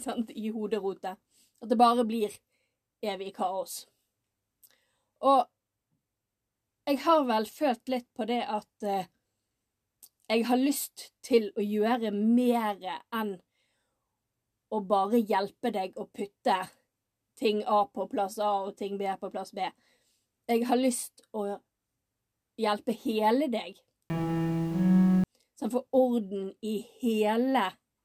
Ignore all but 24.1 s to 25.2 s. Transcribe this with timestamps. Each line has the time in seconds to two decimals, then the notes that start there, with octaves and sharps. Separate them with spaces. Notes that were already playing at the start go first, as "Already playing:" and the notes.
Already playing: E3
24.71 F#3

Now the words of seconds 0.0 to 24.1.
I hoderotet. At det bare blir evig kaos. Og jeg har vel følt litt på det at eh, jeg har lyst til å gjøre mer enn å bare hjelpe deg å putte ting A på plass A og ting B på plass B. Jeg har lyst å hjelpe hele deg,